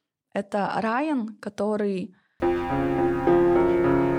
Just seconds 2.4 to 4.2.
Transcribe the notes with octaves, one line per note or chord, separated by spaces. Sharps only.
F2
C#3
F2
F3
F#2
C#3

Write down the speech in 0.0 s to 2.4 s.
Это Райан, который